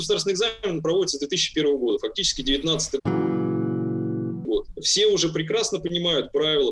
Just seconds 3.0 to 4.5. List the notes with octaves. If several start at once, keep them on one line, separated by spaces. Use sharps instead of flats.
A#2 C#3 E3 F#3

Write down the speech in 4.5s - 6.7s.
год. Все уже прекрасно понимают правила,